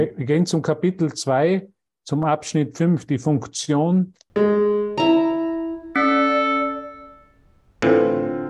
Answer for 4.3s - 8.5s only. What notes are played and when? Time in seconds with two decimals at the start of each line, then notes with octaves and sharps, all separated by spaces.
4.36 G#3
4.98 E4 A#5
5.96 C#4 A4 D5
7.82 A2 D3 E3 C4 F4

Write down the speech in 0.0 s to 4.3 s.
äh, wir gehen zum Kapitel 2, zum Abschnitt 5, die Funktion